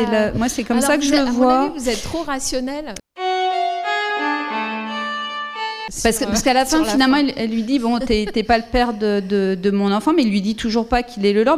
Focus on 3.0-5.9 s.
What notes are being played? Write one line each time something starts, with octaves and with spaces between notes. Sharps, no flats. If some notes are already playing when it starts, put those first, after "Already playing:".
F#4
F5
G#4
D4
A3
D5
A4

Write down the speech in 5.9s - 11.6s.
Parce, parce qu'à la fin, finalement, Elle, lui dit Bon, t'es pas le père de, de, mon enfant, mais il lui dit toujours pas qu'il est le Lord.